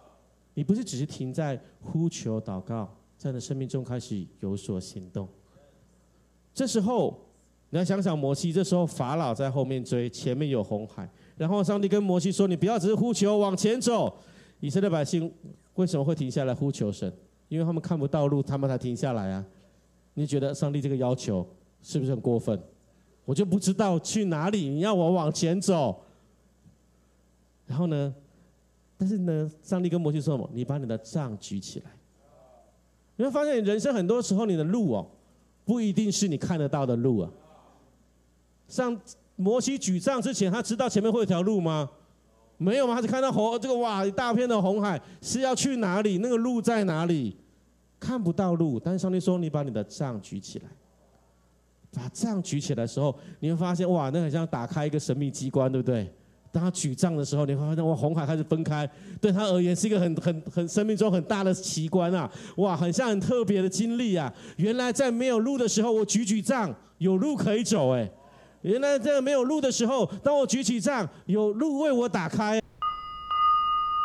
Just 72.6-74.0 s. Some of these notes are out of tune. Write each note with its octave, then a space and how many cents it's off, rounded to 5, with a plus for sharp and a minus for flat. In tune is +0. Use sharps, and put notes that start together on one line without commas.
D#6 -15
D#6 -20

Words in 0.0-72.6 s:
你不是只是停在呼求祷告，在你的生命中开始有所行动。这时候。”你要想想摩西，这时候法老在后面追，前面有红海，然后上帝跟摩西说：“你不要只是呼求，往前走。”以色列百姓为什么会停下来呼求神？因为他们看不到路，他们才停下来啊！你觉得上帝这个要求是不是很过分？我就不知道去哪里，你要我往前走。然后呢？但是呢，上帝跟摩西说什么？你把你的杖举起来。你会发现，人生很多时候，你的路哦，不一定是你看得到的路啊。上摩西举杖之前，他知道前面会有条路吗？没有吗？他只看到红这个哇一大片的红海，是要去哪里？那个路在哪里？看不到路。但是上帝说：“你把你的杖举起来。”把杖举起来的时候，你会发现哇，那很像打开一个神秘机关，对不对？当他举杖的时候，你会发现哇，红海开始分开，对他而言是一个很很很生命中很大的奇观啊！哇，很像很特别的经历啊！原来在没有路的时候，我举举杖，有路可以走，哎。原来在没有路的时候，当我举起杖，有路为我打开。